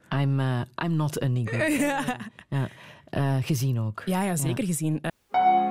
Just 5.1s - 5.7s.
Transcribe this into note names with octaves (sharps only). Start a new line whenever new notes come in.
F3 G#3 C#4 F4 G#4 F#5